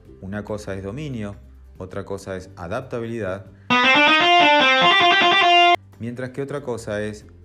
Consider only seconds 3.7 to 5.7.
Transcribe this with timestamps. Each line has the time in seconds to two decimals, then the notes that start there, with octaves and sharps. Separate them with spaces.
3.70 B3
3.84 C4
3.95 D4
4.08 D#4
4.20 F4
4.41 D4
4.61 C4
4.81 F4
4.92 G4
5.01 F4
5.12 G4
5.22 F4
5.32 G4
5.42 F4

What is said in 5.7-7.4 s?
mientras que otra cosa es